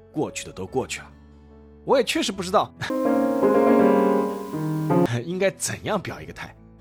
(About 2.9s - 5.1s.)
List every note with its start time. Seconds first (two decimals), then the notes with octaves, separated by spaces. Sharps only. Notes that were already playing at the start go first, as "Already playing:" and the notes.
Already playing: C4 D#4
3.05 A#3 C#4
3.42 G#3 C4
3.54 A#3 C#4
3.67 A#3 C#4
3.79 G3 A#3
4.53 D#3
4.90 C#3 F3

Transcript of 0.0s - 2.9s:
过去的都过去了，我也确实不知道